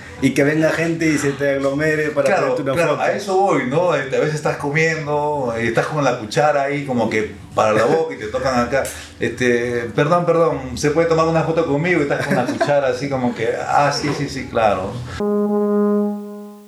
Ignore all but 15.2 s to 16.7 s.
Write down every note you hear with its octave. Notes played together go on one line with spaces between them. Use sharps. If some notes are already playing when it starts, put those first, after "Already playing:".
Already playing: G#3
G#3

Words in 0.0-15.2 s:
y que venga gente y se te aglomere para claro, una claro, foto. A eso voy, ¿no? Este, a veces estás comiendo y estás con la cuchara ahí como que para la boca y te tocan acá. Este, perdón, perdón, ¿se puede tomar una foto conmigo? Y estás con la cuchara así como que, ah, sí, sí, sí, claro.